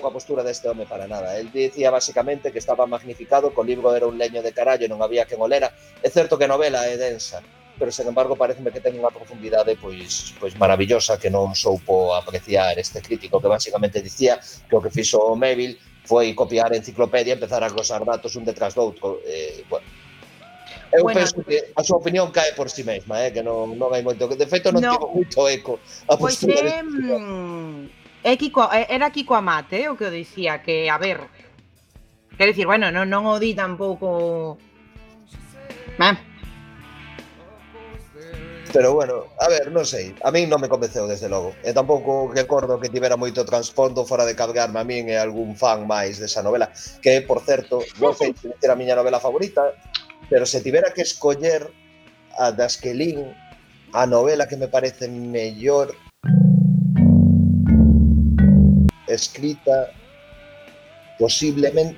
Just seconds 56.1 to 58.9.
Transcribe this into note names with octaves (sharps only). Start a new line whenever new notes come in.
C3 D#3 F#3
F#2 D#3 F#3 A#3
D2 C#3 F3 A3
D#2 D3 G3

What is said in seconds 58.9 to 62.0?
escrita posiblemente,